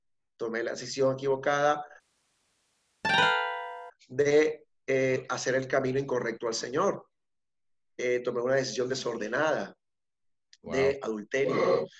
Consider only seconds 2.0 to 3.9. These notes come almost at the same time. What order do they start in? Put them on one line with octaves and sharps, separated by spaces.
A5 G5 A#5 B4 F5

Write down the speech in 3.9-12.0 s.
de eh, hacer el camino incorrecto al Señor. Eh, tomé una decisión desordenada de adulterio.